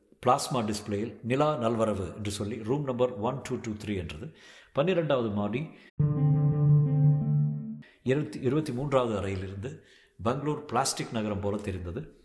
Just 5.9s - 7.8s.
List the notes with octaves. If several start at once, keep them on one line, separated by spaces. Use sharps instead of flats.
D3
C4
D3
D3
D3
C4
D3
A3